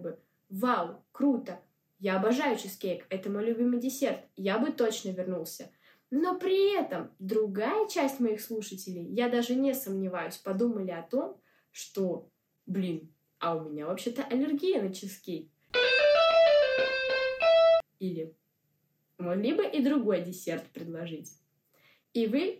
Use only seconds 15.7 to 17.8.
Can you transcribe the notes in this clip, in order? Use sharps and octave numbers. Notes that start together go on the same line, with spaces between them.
B4
C5
D5
E5
E5
D5
C5
C5
C5
E5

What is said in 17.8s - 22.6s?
Или могли бы и другой десерт предложить. И вы,